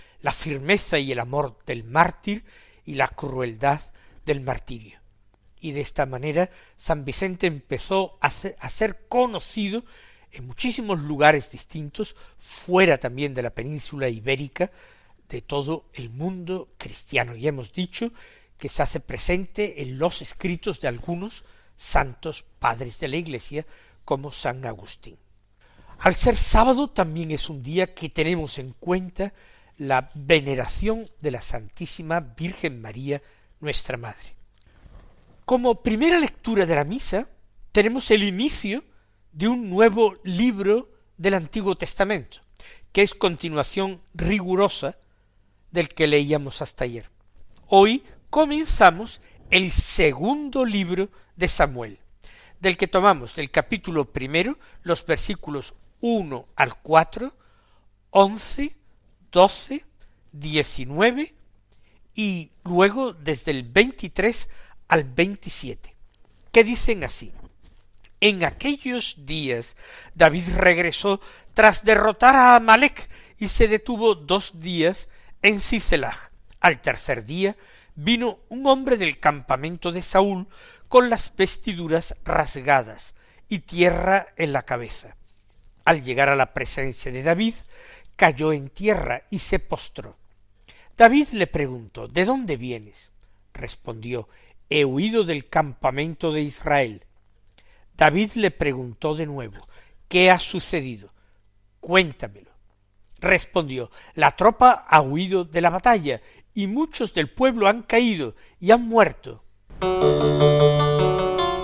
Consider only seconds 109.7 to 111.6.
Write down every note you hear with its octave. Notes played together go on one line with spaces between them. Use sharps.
F#3
D2
D2
D3
D3
D4
F#3
F#3
F4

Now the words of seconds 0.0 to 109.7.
la firmeza y el amor del mártir y la crueldad del martirio. Y de esta manera San Vicente empezó a ser, conocido en muchísimos lugares distintos, fuera también de la península ibérica, de todo el mundo cristiano. Y hemos dicho que se hace presente en los escritos de algunos santos padres de la Iglesia, como San Agustín. Al ser sábado también es un día que tenemos en cuenta la veneración de la Santísima Virgen María, nuestra Madre. Como primera lectura de la misa, tenemos el inicio de un nuevo libro del Antiguo Testamento, que es continuación rigurosa del que leíamos hasta ayer. Hoy comenzamos el segundo libro de Samuel, del que tomamos del capítulo primero los versículos uno al cuatro, once, 12, 19 y luego desde el 23 al 27, que dicen así. En aquellos días David regresó tras derrotar a Amalek y se detuvo dos días en Cicelag. Al tercer día vino un hombre del campamento de Saúl con las vestiduras rasgadas y tierra en la cabeza. Al llegar a la presencia de David, cayó en tierra y se postró. David le preguntó ¿De dónde vienes? respondió He huido del campamento de Israel. David le preguntó de nuevo ¿Qué ha sucedido? Cuéntamelo. Respondió La tropa ha huido de la batalla y muchos del pueblo han caído y han muerto,